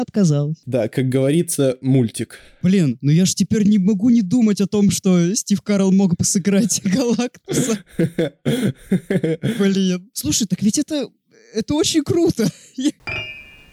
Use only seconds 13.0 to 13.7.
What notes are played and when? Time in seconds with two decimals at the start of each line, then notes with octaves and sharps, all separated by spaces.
13.07 D7
13.12 D#7
13.16 F7